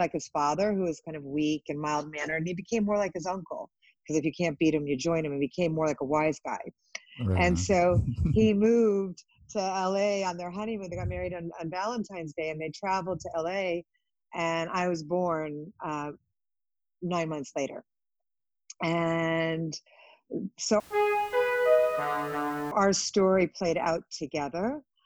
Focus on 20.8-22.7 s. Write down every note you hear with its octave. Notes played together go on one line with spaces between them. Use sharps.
G#4
B4
D#5
D3
D3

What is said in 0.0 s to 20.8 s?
like his father, who was kind of weak and mild mannered, and he became more like his uncle. Because if you can't beat him, you join him, and became more like a wise guy. Right. And so he moved to LA on their honeymoon. They got married on, on Valentine's Day, and they traveled to LA. And I was born uh, nine months later. And so